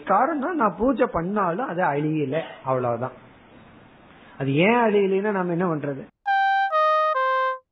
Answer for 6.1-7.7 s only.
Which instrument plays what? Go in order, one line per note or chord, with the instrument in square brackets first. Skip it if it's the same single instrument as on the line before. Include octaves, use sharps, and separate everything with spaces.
[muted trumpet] G5
D#5
C5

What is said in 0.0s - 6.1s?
காரணம் நான் பூஜை பண்ணாலும் அது அழியல. அவ்வளவுதான். அது ஏன் அழியலைன்னா நம்ம என்ன பண்றது?